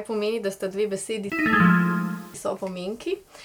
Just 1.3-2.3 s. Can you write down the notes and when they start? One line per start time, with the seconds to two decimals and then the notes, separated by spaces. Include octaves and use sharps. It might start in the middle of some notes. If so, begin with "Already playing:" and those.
1.32 E4
1.39 D#4
1.46 A3
1.53 G#3
1.60 F3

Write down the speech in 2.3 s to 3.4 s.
sopomenki.